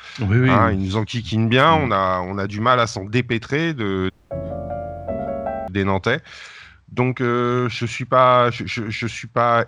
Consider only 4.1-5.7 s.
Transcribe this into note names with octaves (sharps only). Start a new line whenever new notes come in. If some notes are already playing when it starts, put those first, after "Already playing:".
F1 F2 C#3 E3 A3 C#5 E5
D5 F5
D5 F5
C#2 C#3 G3 A#3 C#5 E5
F5
C#5 E5
E5 G5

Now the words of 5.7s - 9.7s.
des Nantais. Donc euh, je suis pas je, je, suis pas